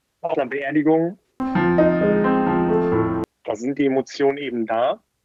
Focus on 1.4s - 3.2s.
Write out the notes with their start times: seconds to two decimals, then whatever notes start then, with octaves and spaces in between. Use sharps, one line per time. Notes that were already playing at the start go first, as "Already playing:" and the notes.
Already playing: C4
1.55 F3
1.78 D#4
2.01 G#3
2.24 C4
2.47 F3
2.69 A3
2.92 A2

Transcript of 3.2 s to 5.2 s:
da sind die Emotionen eben da.